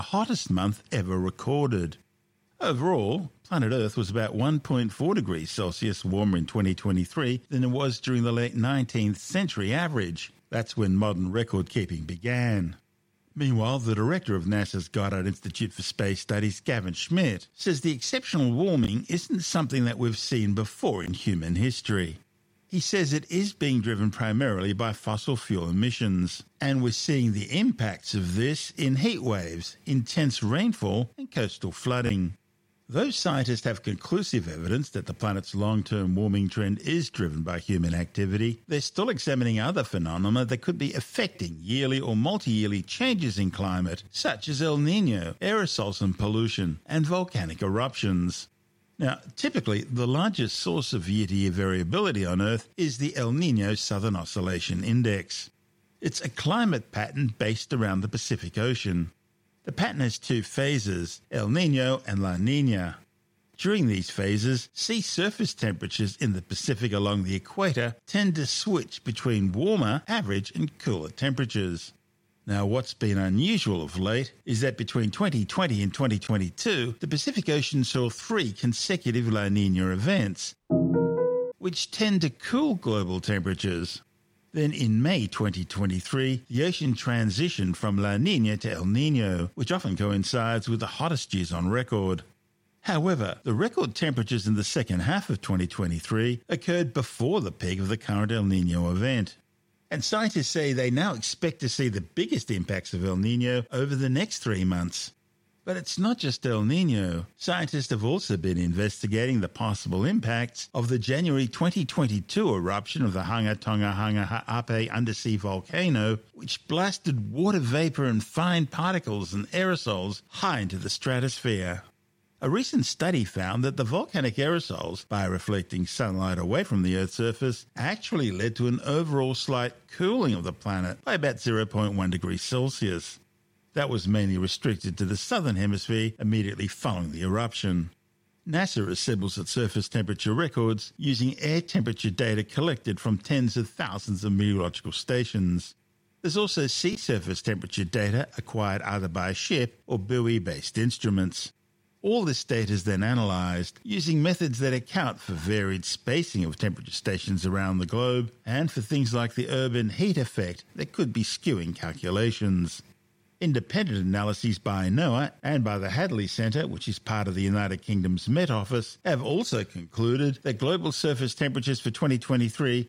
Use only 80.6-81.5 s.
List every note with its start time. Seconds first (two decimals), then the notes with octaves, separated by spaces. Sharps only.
80.70 F2 C3 E3 D#5
80.94 A#4
81.17 B4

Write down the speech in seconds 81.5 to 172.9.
which tend to cool global temperatures. Then in May 2023, the ocean transitioned from La Nina to El Nino, which often coincides with the hottest years on record. However, the record temperatures in the second half of 2023 occurred before the peak of the current El Nino event. And scientists say they now expect to see the biggest impacts of El Nino over the next three months. But it's not just El Nino. Scientists have also been investigating the possible impacts of the January 2022 eruption of the Hunga Tonga Hunga Ha'apai undersea volcano, which blasted water vapor and fine particles and aerosols high into the stratosphere. A recent study found that the volcanic aerosols, by reflecting sunlight away from the Earth's surface, actually led to an overall slight cooling of the planet by about 0.1 degrees Celsius. That was mainly restricted to the southern hemisphere immediately following the eruption. NASA assembles its surface temperature records using air temperature data collected from tens of thousands of meteorological stations. There's also sea surface temperature data acquired either by a ship or buoy based instruments. All this data is then analysed using methods that account for varied spacing of temperature stations around the globe and for things like the urban heat effect that could be skewing calculations. Independent analyses by NOAA and by the Hadley Centre, which is part of the United Kingdom's Met Office, have also concluded that global surface temperatures for 2023